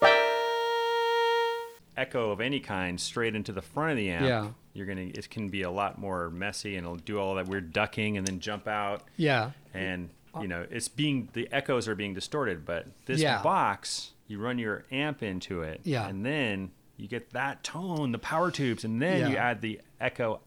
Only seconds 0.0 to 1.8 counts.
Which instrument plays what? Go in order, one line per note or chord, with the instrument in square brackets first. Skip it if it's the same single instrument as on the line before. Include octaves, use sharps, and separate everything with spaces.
[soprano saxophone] A#4 [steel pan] D5 E5 G5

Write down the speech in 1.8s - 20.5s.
echo of any kind straight into the front of the amp, Yeah. you're to, it can be a lot more messy and it'll do all that weird ducking and then jump out. Yeah, And, you know, it's being, the echoes are being distorted. But this Yeah. box, you run your amp into it. Yeah. And then you get that tone, the power tubes, and then you add the echo